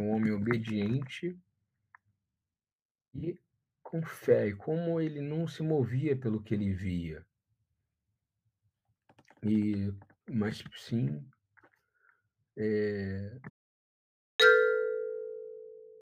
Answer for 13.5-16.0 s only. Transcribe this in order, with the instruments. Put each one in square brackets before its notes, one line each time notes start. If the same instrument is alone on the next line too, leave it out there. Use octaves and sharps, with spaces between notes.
[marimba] A4 B4 F6 G6